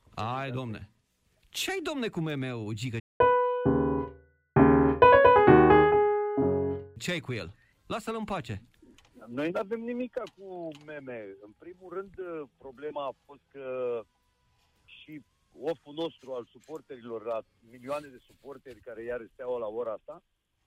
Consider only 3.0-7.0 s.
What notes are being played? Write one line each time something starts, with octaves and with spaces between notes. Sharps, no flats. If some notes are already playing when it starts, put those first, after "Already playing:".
B4
D#2 C#3
D#2 C#3
B4
C#5
B4
G#4
D#2 D#3 F#4
G#4
G#4
F#2 C#3